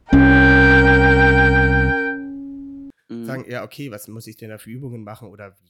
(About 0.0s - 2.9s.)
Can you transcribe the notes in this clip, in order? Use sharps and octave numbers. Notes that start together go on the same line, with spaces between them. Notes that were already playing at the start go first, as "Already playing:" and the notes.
C2 C#4 A#4 G5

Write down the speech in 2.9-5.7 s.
Mhm. Sagen, ja, okay, was muss ich denn da für Übungen machen oder wie